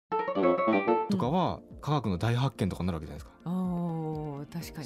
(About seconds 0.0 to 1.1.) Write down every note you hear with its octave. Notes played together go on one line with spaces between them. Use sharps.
A4
A#4
C#5
G2 D5
F2 C#5 E5
C#5 E5
A2
G2 G4
A#2 A4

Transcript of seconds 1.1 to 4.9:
とかは科学の大発見とかになるわけじゃないですか、おー確かに。